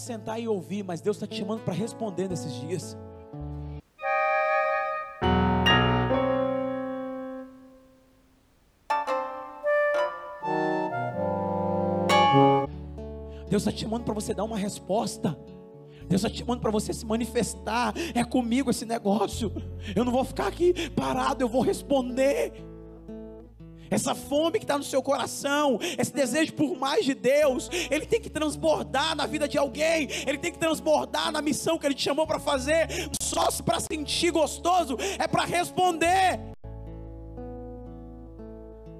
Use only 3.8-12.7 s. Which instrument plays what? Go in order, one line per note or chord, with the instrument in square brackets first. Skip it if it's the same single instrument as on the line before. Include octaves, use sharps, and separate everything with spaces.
[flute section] C#5 G5 [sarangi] D#5
[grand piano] E1 F#3 F#7
B1 F#3 D#6 G#6 A#6 F7
C4 C#5
[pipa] C#3 D5 A5
C4 D4 C5
[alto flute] D5
[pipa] F3 F#3 B5
[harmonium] D#3 F#3 A5
B2 F5
G2 F3 G3
[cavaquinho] C#5 D5 G#5
[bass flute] C#3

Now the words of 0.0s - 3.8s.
sentar e ouvir, mas Deus está te chamando para responder nesses dias.